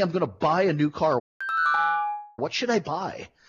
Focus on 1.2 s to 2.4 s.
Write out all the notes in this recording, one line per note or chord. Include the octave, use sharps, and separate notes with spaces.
G6
E6
F#6
D6
G#5